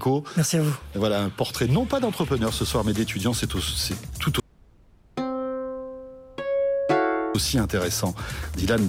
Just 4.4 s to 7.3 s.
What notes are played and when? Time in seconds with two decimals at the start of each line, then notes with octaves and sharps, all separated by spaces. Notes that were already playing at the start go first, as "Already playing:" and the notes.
5.17 C4
6.38 C#5
6.89 E4 F#4 A4 F5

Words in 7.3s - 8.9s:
aussi intéressant. Dylan